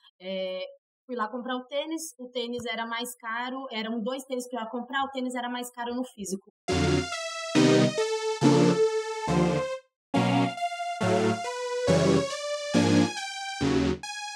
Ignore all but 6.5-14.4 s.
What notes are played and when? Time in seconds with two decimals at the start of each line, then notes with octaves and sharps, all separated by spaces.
6.68 F2 D3 F#3 F5
7.12 E5
7.55 C3 D#3 G3 B3 D#4 D#5
7.98 A4
8.41 C#3 F3 A#3 D4 A4
9.27 D#2 D3 F3 C5
10.14 B2 F#3 A#3 C#4 F5
10.57 F5
11.01 A2 F#3 A3 F5
11.44 B4
11.87 F#2 C#3 E3 G3 C#5
12.30 D5
12.74 G#2 F3 A#3 D4 G#5
13.17 G5
13.61 D#2 C#3 F#3
14.03 G#5